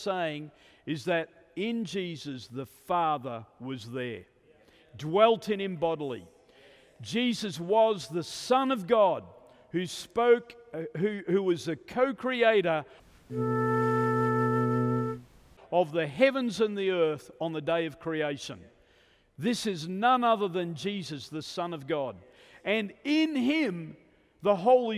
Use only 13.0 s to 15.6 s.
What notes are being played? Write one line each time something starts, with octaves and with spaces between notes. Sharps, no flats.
B2 A4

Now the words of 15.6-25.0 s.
of the heavens and the earth on the day of creation. This is none other than Jesus, the Son of God. And in him the Holy